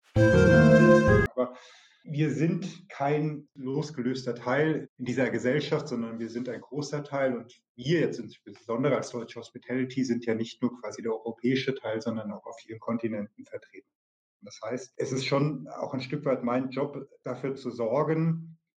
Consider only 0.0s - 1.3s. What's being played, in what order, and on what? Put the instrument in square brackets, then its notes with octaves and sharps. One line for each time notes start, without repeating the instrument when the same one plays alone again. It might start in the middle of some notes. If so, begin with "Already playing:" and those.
[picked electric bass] A2 [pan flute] E4 [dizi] C5
[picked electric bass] E2 D3 F#3 [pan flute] A#4
[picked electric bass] D#3 A3 [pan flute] A#3
[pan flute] F4
[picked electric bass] F1 A2 G3 [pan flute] G#4 [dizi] G#6